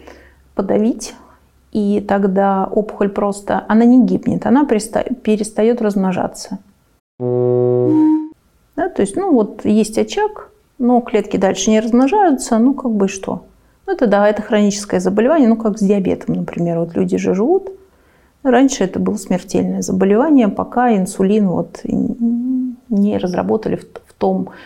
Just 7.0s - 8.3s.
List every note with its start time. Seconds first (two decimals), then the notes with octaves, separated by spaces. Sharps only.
7.21 B2
7.85 D#4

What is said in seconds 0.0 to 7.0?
подавить, и тогда опухоль просто, она не гибнет, она перестает размножаться.